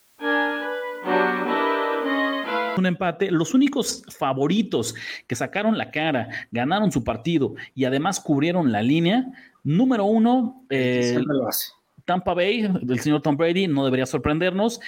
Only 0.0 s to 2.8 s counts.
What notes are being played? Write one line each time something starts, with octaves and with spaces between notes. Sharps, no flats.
D4 A#4 G#5
B4
F#3 G3 B3 D4 F#4 G4
D4 E4 G4 A#4 B4 D#5
C#4 D#5 C6
A3 E4 B4 F5